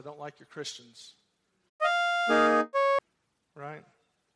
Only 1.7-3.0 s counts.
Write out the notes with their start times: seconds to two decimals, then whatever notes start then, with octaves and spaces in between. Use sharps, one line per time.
1.81 D#5
1.84 F5
2.29 A#3 D#4 G#4
2.74 C#5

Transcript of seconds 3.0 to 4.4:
Right?